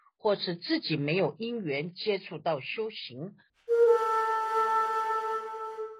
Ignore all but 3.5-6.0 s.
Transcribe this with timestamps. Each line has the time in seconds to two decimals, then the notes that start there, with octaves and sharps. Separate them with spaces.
3.68 A#4
3.85 A4